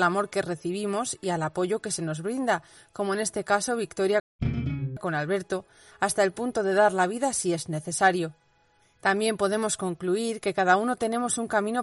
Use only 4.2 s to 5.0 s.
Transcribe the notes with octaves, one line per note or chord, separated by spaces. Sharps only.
D#2 A#2 C#3 A#3
A#2 A#3
C#3 C#4
C3